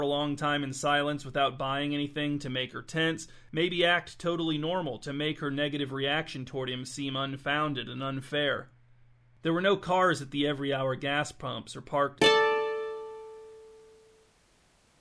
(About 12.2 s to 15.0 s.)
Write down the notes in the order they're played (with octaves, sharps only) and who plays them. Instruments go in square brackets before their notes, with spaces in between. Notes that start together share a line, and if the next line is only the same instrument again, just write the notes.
[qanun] A4 D5 A5